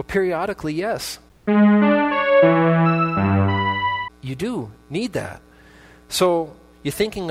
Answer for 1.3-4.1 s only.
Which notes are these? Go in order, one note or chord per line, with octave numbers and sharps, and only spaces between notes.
G#3
D4
C#5
E3
E6
G2
B5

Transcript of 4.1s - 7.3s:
you do need that. So you're thinking